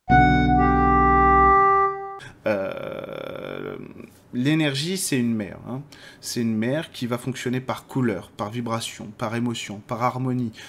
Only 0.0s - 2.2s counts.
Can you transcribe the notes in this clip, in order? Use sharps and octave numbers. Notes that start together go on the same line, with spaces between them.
B1 B2 D3 F#5
G4